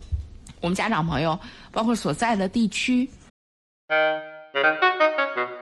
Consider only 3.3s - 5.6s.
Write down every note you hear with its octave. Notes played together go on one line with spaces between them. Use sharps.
D#3
C#3
D#3
F#4
D#4
C#4
B2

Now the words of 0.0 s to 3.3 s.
我们家长朋友，包括所在的地区。